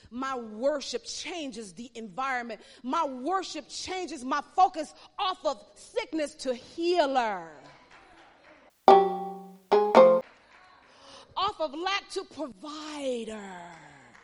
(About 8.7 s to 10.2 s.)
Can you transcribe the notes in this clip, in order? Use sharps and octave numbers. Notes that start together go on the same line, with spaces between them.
F#3 G4
G#3 G#4
F3 A3 C5